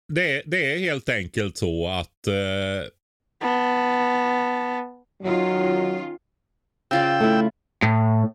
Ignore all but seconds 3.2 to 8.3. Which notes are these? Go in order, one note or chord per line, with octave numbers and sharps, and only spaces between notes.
B3 A5
D#3 F#3 C#4 F4
C#3 F4 D5 G5 E6
A3 E4
A2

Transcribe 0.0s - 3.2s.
det, det är helt enkelt så att eh,